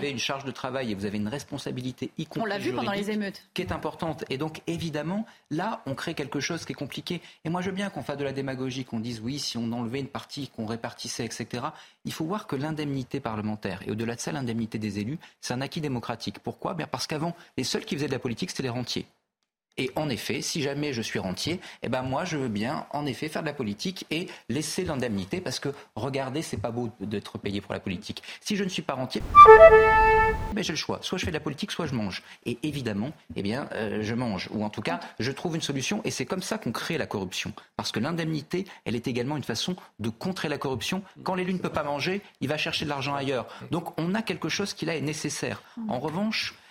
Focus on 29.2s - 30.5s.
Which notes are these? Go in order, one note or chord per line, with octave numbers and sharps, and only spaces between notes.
D6
A4
E5
A4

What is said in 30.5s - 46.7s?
ben j'ai le choix. Soit je fais de la politique, soit je mange. Et évidemment, eh bien euh, je mange ou en tout cas je trouve une solution et c'est comme ça qu'on crée la corruption parce que l'indemnité, elle est également une façon de contrer la corruption. Quand l'élu ne peut pas manger, il va chercher de l'argent ailleurs. Donc on a quelque chose qui là est nécessaire. En revanche,